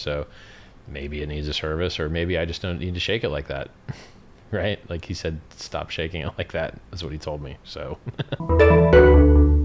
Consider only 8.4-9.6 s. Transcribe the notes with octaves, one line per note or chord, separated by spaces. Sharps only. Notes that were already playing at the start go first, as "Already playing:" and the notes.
Already playing: E3
E2
A4 D5
E3
D2 F#4 B4
D2
D2